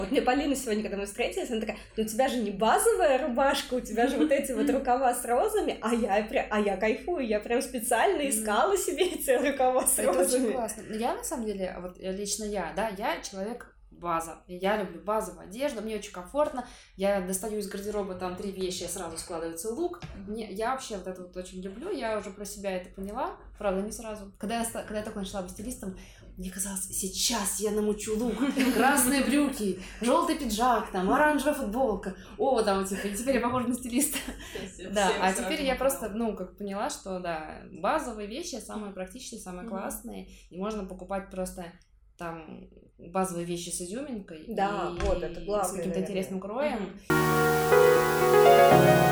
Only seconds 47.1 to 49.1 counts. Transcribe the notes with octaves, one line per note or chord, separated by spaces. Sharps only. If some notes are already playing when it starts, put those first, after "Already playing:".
Already playing: D#2 D#3 A#3 F#4 A#4
G#4 B4
F#4
F#4
G#4
C#5 F5
C#5 F5
D#2 C#3 F3 D#5 F#5
D#5 F#5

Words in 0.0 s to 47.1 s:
Вот мне Полина сегодня, когда мы встретились, она такая, ну у тебя же не базовая рубашка, у тебя же вот эти вот рукава с розами, а я прям, а я кайфую, я прям специально искала себе эти рукава с Это очень розами. классно. Но Я на самом деле, вот лично я, да, я человек база. Я люблю базовую одежду, мне очень комфортно. Я достаю из гардероба там три вещи, сразу складывается лук. Мне, я вообще вот это вот очень люблю, я уже про себя это поняла, правда, не сразу. Когда я, когда я только начала быть стилистом, мне казалось, сейчас я намучу лук, красные брюки, желтый пиджак, там, оранжевая футболка. О, там, типа, теперь я похожа на стилиста. Да, а теперь я просто, ну, как поняла, что, да, базовые вещи самые практичные, самые классные, и можно покупать просто там базовые вещи с изюминкой. Да, и вот, это главное, С каким-то интересным кроем, Мгм.